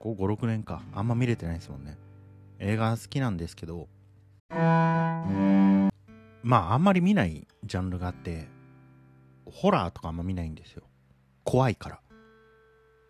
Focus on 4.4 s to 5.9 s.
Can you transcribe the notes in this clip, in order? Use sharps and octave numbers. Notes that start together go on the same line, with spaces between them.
E3
G2 G3